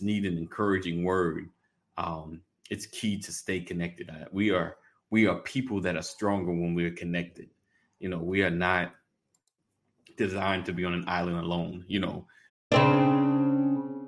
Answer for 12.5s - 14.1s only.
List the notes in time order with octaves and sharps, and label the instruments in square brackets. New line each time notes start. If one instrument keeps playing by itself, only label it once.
[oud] C#3 C4 D4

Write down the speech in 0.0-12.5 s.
need an encouraging word. Um, it's key to stay connected. We are we are people that are stronger when we're connected. You know, we are not designed to be on an island alone. You know,